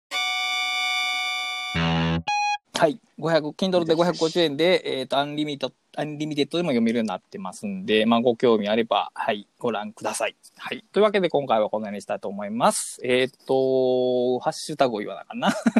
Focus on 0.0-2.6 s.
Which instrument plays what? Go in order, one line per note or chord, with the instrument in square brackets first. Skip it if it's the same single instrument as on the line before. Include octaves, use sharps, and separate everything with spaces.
[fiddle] F#5 D6
[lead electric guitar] E2
G#5